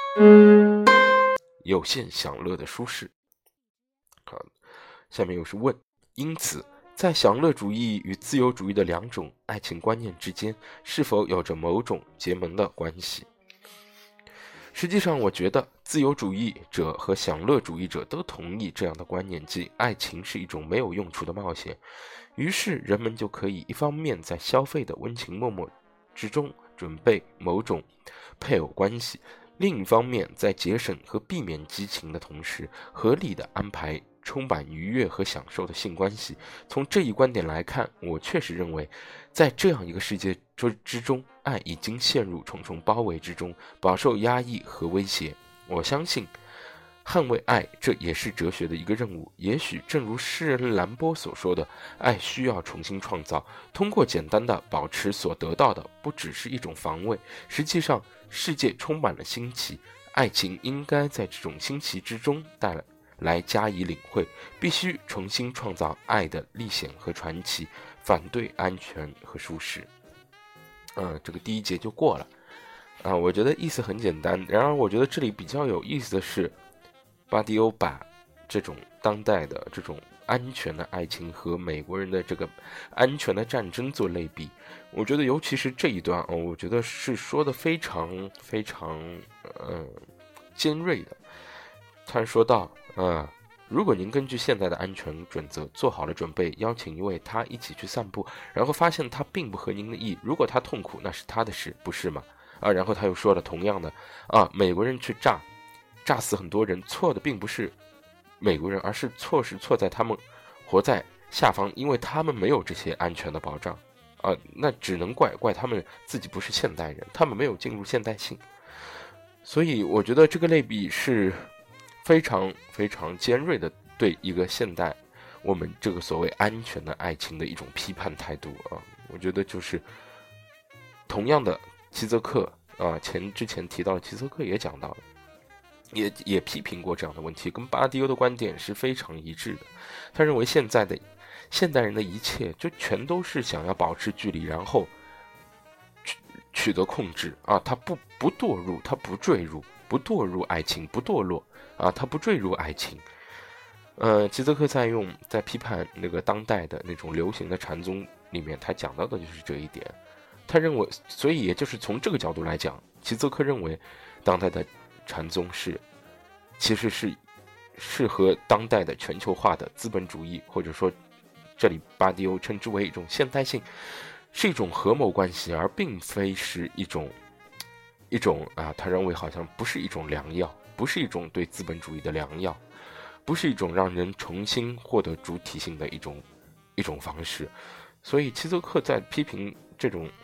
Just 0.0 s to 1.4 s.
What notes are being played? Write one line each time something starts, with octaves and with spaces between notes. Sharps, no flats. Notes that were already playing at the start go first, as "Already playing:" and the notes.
Already playing: C#5
G#3
C5